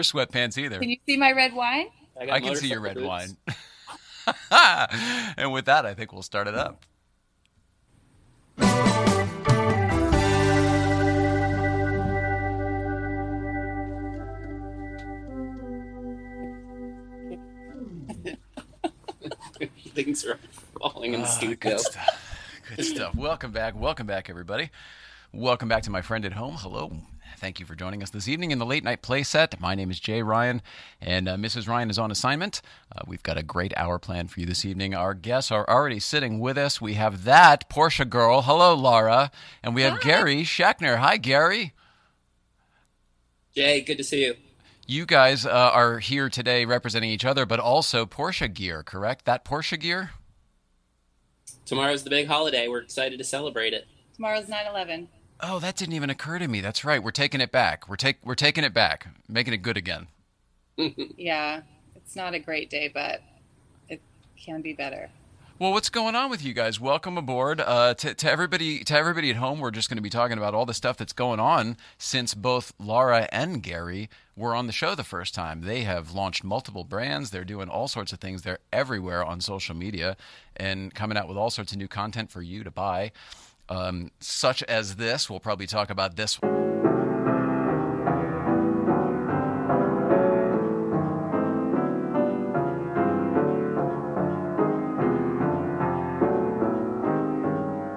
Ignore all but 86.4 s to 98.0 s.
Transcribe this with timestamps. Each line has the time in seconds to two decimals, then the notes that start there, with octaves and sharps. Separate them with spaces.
86.43 A2 E3 G#3 C#4 F#4
86.83 C2 C3 D#3 F#3 A3
87.24 C2 C3 E3 G#3 C4
87.65 E1 D2 C3 D#3
88.06 F1 E2 C#3
88.46 A2 E3 G3 B3
88.87 D#2 D3 F#3 B3
89.28 G#1 G2 D3 G3 C4
89.69 D2 C#3 E3 G3 B3
90.09 C2 B2 F#3 A3 C#4
90.50 G#2 E3 A3
90.91 G#1 F#2 D#3
91.32 G#2 E3 A3 C4 D#4
91.73 D3 F#3 B3 E4
92.13 A#2 G3 B3 D4
92.54 E2 C#3 F3
92.95 G2 E3 G#3 C4 F4
93.35 D3 F#3 A3
93.76 D2 C#3 F3
94.17 F#2 D3 F3
94.58 D#3 G#3 C4 D#4 G#4
94.98 E2 C3 F3 G#3 B3
95.39 F#1 F2 D3 F3
95.80 F2 C3 F3
96.21 C#2 B2 F#3 A3 D4
96.61 B1 A2 F#3 B3 E4
97.02 D#3 G#3 C4 D#4 G4
97.43 G2 D#3 G#3 C#4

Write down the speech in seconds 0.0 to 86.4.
sweatpants either. Can you see my red wine? got I can see your red boots. wine. and with that, I think we'll start it up. Things are falling in the Ah, studio. Good stuff. Welcome back. Welcome back, everybody. Welcome back to my friend at home. Hello. Thank you for joining us this evening in the late night play set. My name is Jay Ryan, and uh, Mrs. Ryan is on assignment. Uh, we've got a great hour planned for you this evening. Our guests are already sitting with us. We have that Porsche girl. Hello, Laura. And we have Gary Schachner. Hi, Gary. Jay, good to see you. You guys uh, are here today representing each other, but also Porsche gear, correct? That Porsche gear? Tomorrow's the big holiday. We're excited to celebrate it. Tomorrow's 9 11. Oh, that didn't even occur to me. That's right. We're taking it back. We're take we're taking it back, making it good again. Yeah, it's not a great day, but it can be better. Well, what's going on with you guys? Welcome aboard. Uh, to, to everybody, to everybody at home, we're just going to be talking about all the stuff that's going on since both Laura and Gary were on the show the first time. They have launched multiple brands. They're doing all sorts of things. They're everywhere on social media and coming out with all sorts of new content for you to buy. Um, such as this, we'll probably talk about this